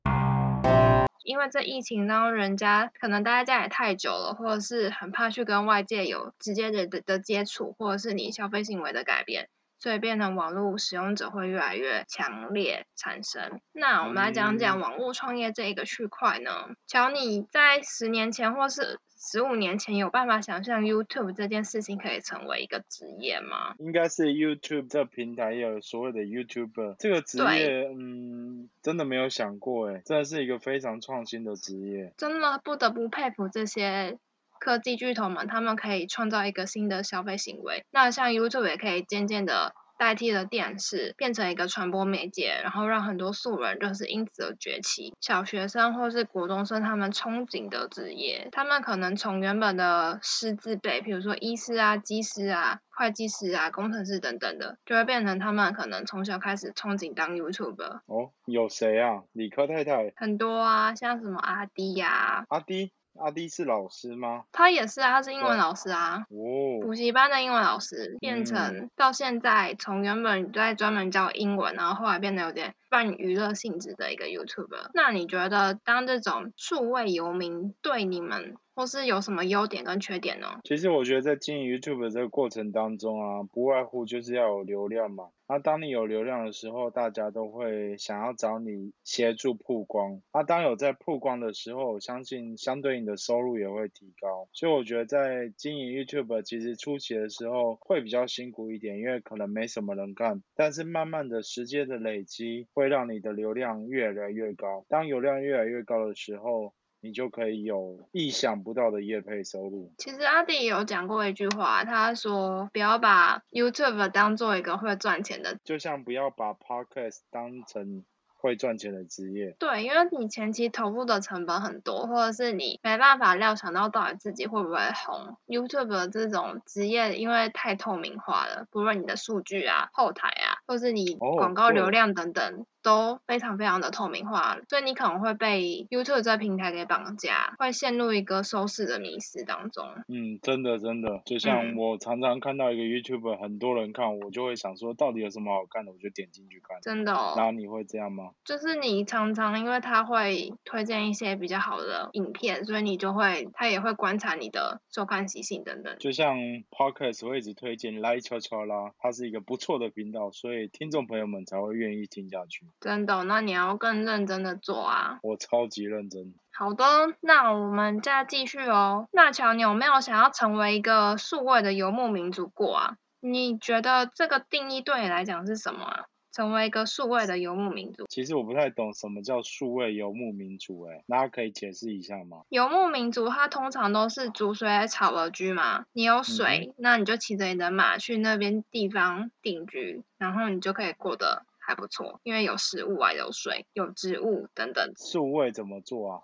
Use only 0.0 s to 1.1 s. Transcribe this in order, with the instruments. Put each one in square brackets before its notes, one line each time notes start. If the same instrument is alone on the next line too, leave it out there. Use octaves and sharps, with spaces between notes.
[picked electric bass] C2
[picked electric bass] A#1 [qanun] C3 G3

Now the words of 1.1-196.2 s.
因为这疫情，然后人家可能待在家里太久了，或者是很怕去跟外界有直接的的接触，或者是你消费行为的改变，所以变成网络使用者会越来越强烈产生。那我们来讲讲网络创业这一个区块呢，乔，你在十年前或是。十五年前有办法想象 YouTube 这件事情可以成为一个职业吗？应该是 YouTube 这平台有所有的 YouTuber 这个职业，嗯，真的没有想过，哎，真的是一个非常创新的职业。真的不得不佩服这些科技巨头们，他们可以创造一个新的消费行为。那像 YouTube 也可以渐渐的。代替了电视，变成一个传播媒介，然后让很多素人就是因此而崛起。小学生或是国中生，他们憧憬的职业，他们可能从原本的师字辈，比如说医师啊、技师啊、会计师啊、工程师等等的，就会变成他们可能从小开始憧憬当 YouTuber。哦，有谁啊？理科太太？很多啊，像什么阿迪呀？阿迪。阿弟是老师吗？他也是啊，他是英文老师啊。哦。补习班的英文老师，变成到现在从原本在专门教英文，然后后来变得有点半娱乐性质的一个 YouTuber。那你觉得当这种数位游民对你们？或是有什么优点跟缺点呢？其实我觉得在经营 YouTube 这个过程当中啊，不外乎就是要有流量嘛。那当你有流量的时候，大家都会想要找你协助曝光。那当有在曝光的时候，我相信相对应的收入也会提高。所以我觉得在经营 YouTube 其实初期的时候会比较辛苦一点，因为可能没什么人看。但是慢慢的时间的累积会让你的流量越来越高。当流量越来越高的时候，你就可以有意想不到的业配收入。其实阿弟有讲过一句话，他说不要把 YouTube 当做一个会赚钱的，就像不要把 Podcast 当成。会赚钱的职业，对，因为你前期投入的成本很多，或者是你没办法料想到到底自己会不会红。YouTube 这种职业因为太透明化了，不论你的数据啊、后台啊，或是你广告流量等等，都非常非常的透明化，所以你可能会被 YouTube 这平台给绑架，会陷入一个收视的迷失当中。嗯，真的真的，就像我常常看到一个 YouTube 很多人看，我就会想说，到底有什么好看的，我就点进去看。真的。哦。然后你会这样吗？就是你常常因为他会推荐一些比较好的影片，所以你就会他也会观察你的收看习性等等。就像 Podcast 会一直推荐来悄悄啦，它是一个不错的频道，所以听众朋友们才会愿意听下去。真的，那你要更认真的做啊！我超级认真。好的，那我们再继续哦。那乔，你有没有想要成为一个数位的游牧民族过啊？你觉得这个定义对你来讲是什么啊？成为一个数位的游牧民族，其实我不太懂什么叫数位游牧民族，哎，大家可以解释一下吗？游牧民族它通常都是逐水草而居嘛，你有水，那你就骑着你的马去那边地方定居，然后你就可以过得。还不错，因为有食物啊，有水，有植物等等。数位怎么做啊？